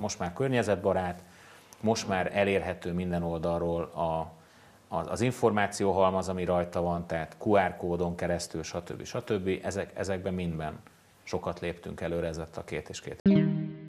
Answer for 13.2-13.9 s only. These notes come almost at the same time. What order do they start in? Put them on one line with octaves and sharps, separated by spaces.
G3 D#4 D#3